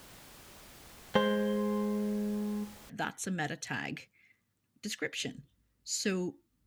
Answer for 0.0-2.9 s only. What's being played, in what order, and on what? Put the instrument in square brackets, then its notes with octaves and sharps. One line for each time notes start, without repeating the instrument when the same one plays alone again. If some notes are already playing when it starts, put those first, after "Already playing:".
[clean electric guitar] G#3 C5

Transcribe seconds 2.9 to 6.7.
That's a meta tag description. So